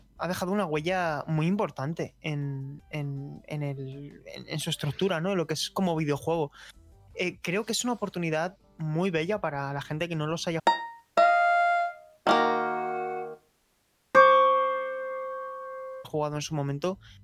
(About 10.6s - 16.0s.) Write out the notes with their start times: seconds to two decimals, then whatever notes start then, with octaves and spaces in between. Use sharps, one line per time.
10.67 A#5
11.17 D#5 F5
12.27 D#3 A#3 F#4 A#4
14.15 C5 C#6 D6